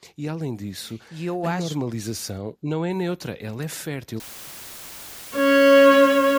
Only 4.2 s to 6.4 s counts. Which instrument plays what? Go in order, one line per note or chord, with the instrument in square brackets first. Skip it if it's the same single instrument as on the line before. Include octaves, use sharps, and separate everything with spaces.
[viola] C#4 C#5